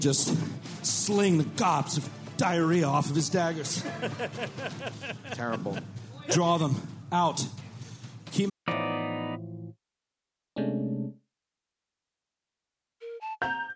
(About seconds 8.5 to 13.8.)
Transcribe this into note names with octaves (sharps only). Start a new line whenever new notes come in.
A2 E3 F3 B3 D#4 D5
C3 G#3 A3 C#4 D4
A#4
A5
A#5 G6